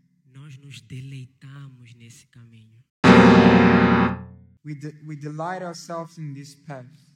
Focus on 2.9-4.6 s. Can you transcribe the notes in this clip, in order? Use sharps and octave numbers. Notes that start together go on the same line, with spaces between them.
F2 B2 F#3 G3 A#3 C4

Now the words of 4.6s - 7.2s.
We, de- we delight ourselves in this path.